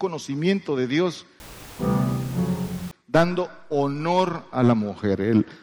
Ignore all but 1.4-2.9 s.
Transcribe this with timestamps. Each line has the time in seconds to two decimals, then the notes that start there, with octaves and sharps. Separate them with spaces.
1.79 D2 C3 E3 G3 B3
2.31 F2 C#3 F#3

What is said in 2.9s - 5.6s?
dando honor a la mujer.